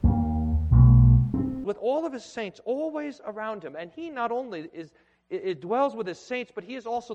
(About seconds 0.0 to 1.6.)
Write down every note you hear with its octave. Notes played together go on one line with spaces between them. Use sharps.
D#2 A#3
B1 B2 G#3 A#3
C4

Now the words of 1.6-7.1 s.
with all of his saints always around him, and he not only is it, it dwells with his saints, but he is also